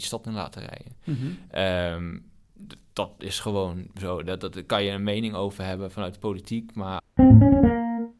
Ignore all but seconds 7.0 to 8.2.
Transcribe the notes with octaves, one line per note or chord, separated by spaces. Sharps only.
C4
A2
C#4
C#4
A#3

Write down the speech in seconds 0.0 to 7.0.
stad in laten rijden. Mm -hmm. um, dat is gewoon zo. Dat, dat kan je een mening over hebben vanuit de politiek. Maar